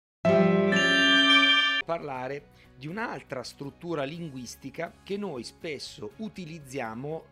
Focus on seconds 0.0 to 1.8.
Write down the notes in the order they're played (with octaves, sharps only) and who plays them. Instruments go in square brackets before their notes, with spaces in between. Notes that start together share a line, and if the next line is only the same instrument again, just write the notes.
[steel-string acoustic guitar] F3 G3 [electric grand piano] E5
[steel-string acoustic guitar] C#4 [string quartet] D6 G6 [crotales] A6 F7
[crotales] D7